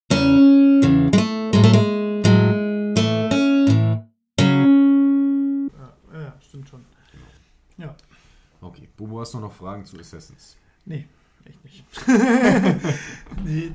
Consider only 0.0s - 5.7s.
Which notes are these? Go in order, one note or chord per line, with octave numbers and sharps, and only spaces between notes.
E2 C#3 E3 C#4
E2 C#3 E3
G#3
A3
A2 F#3 G#3
A3
G#3
A2 F#3 G#3
A2 E3 A3
C#4
A2 E3
C#3 F#3 C#4